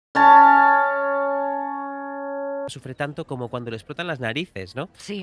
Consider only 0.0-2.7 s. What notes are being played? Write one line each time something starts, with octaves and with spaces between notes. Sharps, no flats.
C#4 C#5 A5